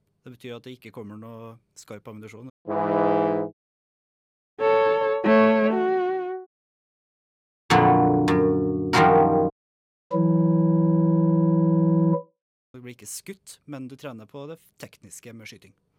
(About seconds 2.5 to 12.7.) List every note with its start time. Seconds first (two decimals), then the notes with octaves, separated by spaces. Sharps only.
2.68 G#2 E3
4.61 A4 C#5
5.24 A3 C#5
5.73 F#4
7.70 F2 A#2 D3 F#3 B3 B5
8.28 F#2
8.93 F#2 D#3 F3 G3 F#4 A#4
10.12 E3 F#3 E4